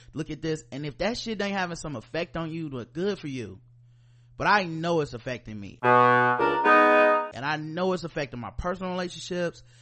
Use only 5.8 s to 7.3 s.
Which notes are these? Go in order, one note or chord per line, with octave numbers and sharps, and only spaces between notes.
B2
C#2 D4 A#4
G#3 B3 D#4